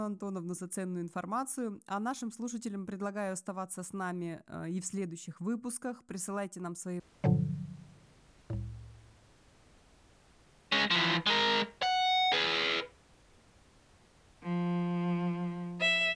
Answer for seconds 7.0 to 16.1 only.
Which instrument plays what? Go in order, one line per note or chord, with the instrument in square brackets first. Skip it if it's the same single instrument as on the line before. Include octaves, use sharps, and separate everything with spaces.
[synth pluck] G2 A#2 D3 F3 F#3
C2 A2
[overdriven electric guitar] G#3 C#4
E3 F3
G#3 A#4
F#5
G#4 B4
[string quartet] F3
E5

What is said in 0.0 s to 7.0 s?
Антоновну за ценную информацию, а нашим слушателям предлагаю оставаться с нами э, и в следующих выпусках, присылайте нам свои